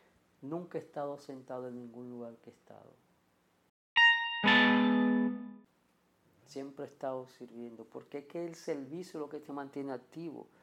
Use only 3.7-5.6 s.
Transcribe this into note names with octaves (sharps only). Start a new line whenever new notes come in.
A#5
G#3 B3 A5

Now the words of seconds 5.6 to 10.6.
Siempre he estado sirviendo, porque es que el servicio es lo que te mantiene activo.